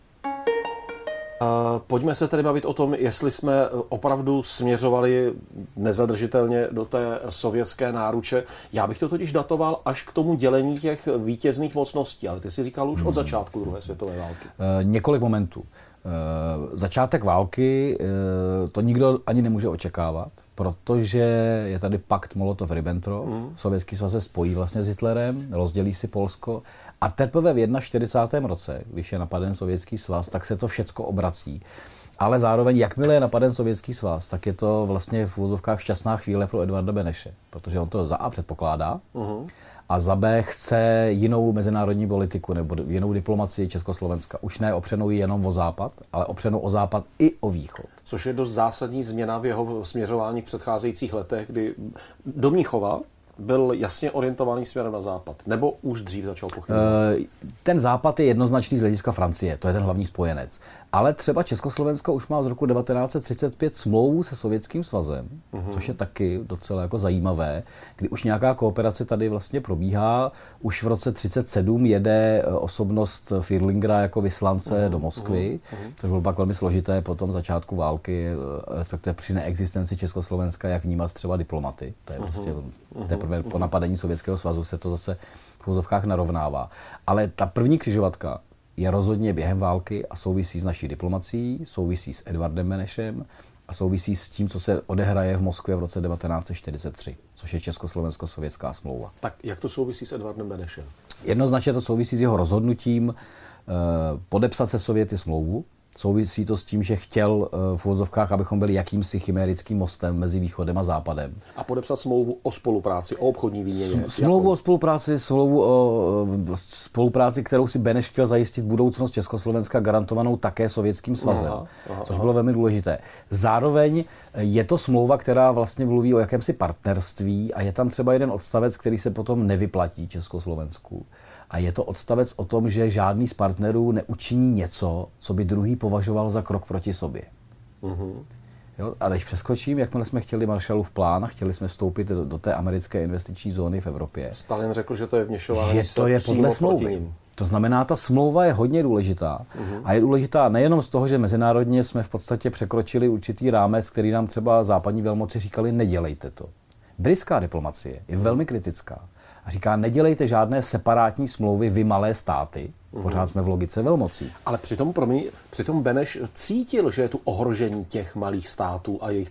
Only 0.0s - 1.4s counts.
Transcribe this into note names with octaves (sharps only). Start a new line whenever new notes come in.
C#4
A#4
A#5
A#4
D#5